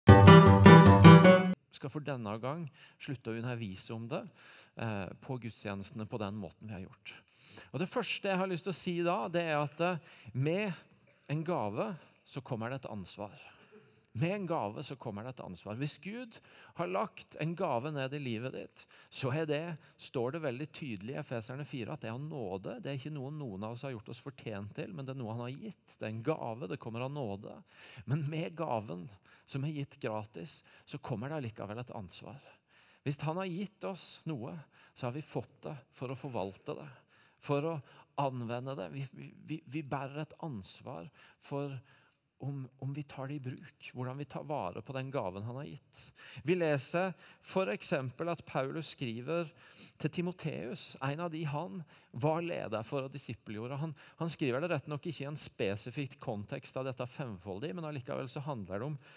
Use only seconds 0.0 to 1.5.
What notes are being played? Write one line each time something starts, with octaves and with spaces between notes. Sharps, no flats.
G2
E3 G3
G2
E3 G3
G2
E3 G3
F#3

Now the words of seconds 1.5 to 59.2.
skal for denne gang slutte å undervise om det eh, på gudstjenestene på den måten vi har gjort. Og Det første jeg har lyst til å si da, det er at eh, med en gave så kommer det et ansvar. Med en gave så kommer det et ansvar. Hvis Gud har lagt en gave ned i livet ditt, så er det, står det veldig tydelig i Efeserne 4 at det er nåde. Det er ikke noe noen av oss har gjort oss fortjent til, men det er noe han har gitt. Det er en gave, det kommer av nåde. Men med gaven, som er gitt gratis, så kommer det allikevel et ansvar. Hvis han har gitt oss noe, så har vi fått det for å forvalte det. For å anvende det. Vi, vi, vi bærer et ansvar for om, om, vi tar det i bruk, hvordan vi tar vare på den gaven han har gitt. Vi leser f.eks. at Paulus skriver til Timoteus, en av de han var leder for og disippelgjorde. Han, han skriver det rett nok ikke i en spesifikk kontekst av dette femfoldige, men allikevel så handler det om